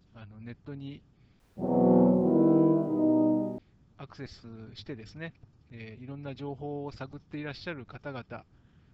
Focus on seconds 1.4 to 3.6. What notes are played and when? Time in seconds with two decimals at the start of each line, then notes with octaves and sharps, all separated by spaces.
1.57 E2 B2 F#3 C4
2.21 D#3 G3 B3 E4
2.86 B2 G3 D#4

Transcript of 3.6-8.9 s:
アクセスしてですね、えー、いろんな情報を探っていらっしゃる方々